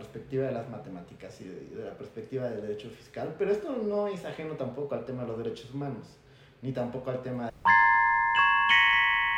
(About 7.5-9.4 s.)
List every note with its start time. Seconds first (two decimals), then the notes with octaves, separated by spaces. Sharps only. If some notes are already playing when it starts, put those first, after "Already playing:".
7.65 A#5 C6 G#6 A6 C7
8.35 C#6 G#6 E7 F#7
8.69 A#6 B6 C#7 D#7 F#7 G7
8.93 B6